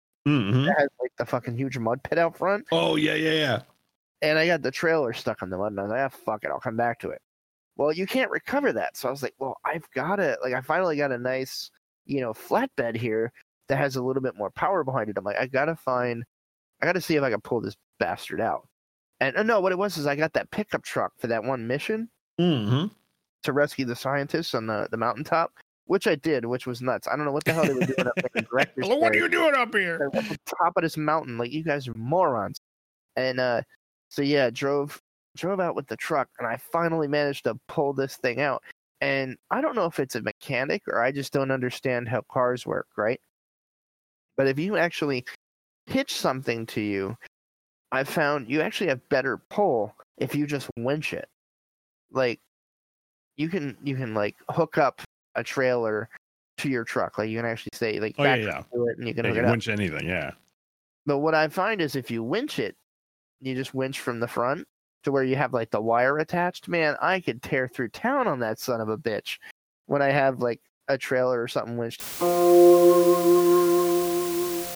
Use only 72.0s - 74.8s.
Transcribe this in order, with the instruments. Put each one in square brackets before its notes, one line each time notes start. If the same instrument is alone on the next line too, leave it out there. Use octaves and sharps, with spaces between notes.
[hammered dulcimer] F3 [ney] F4